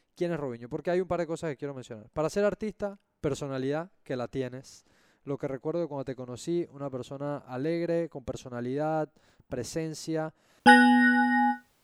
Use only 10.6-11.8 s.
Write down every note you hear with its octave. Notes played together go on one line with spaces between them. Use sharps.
B3 G#5 F#6 A#6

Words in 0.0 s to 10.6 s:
quién es Robiño, porque hay un par de cosas que quiero mencionar. Para ser artista, personalidad, que la tienes. Lo que recuerdo cuando te conocí, una persona alegre, con personalidad, presencia,